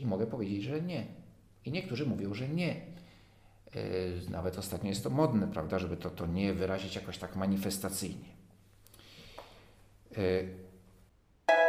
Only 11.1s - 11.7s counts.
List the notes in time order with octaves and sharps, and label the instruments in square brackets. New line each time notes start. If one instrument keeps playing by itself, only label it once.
[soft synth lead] B4 [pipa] E5 G#5